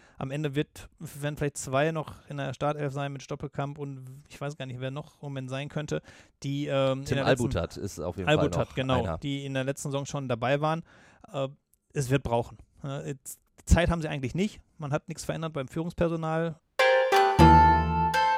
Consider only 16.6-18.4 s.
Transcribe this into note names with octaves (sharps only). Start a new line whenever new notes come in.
G4 G#4 A#4 C5 A6
A3 B3 G4 F#6
D#2 E3 F4 A4
A4 C5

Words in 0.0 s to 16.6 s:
Am Ende wird, werden vielleicht zwei noch in der Startelf sein mit Stoppelkamp und ich weiß gar nicht, wer noch im Moment sein könnte. Die, ähm, Tim Albutat ist auf jeden Albutat, Fall noch genau, einer. die in der letzten Saison schon dabei waren. Äh, es wird brauchen. Äh, Zeit haben sie eigentlich nicht. Man hat nichts verändert beim Führungspersonal.